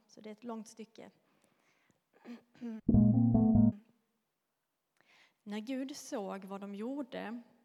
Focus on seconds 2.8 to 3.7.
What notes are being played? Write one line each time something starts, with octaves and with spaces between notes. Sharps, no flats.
A3
A#2 G#3 A#3
A#3 C4
A3 B3
A2 G#3 A#3